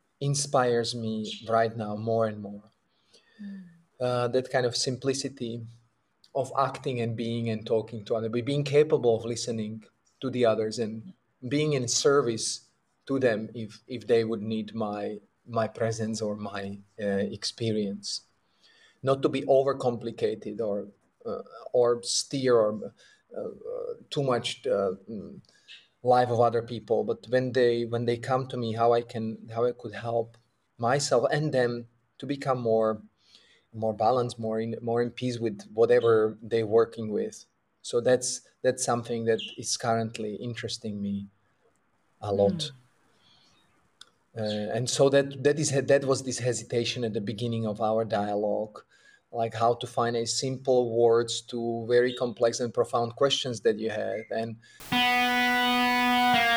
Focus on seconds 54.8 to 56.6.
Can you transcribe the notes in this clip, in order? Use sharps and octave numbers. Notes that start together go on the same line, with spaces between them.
B3
A#3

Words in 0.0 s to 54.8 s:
inspires me right now more and more. Mm. Uh, that kind of simplicity of acting and being and talking to others, being capable of listening to the others and being in service to them if if they would need my my presence or my uh, experience. Not to be overcomplicated or uh, or steer or uh, too much uh, mm, life of other people but when they when they come to me how i can how i could help myself and them to become more more balanced more in more in peace with whatever they're working with. So that's that's something that is currently interesting me a lot. Mm. uh, and so that that is that was this hesitation at the beginning of our dialogue like how to find a simple words to very complex and profound questions that you have and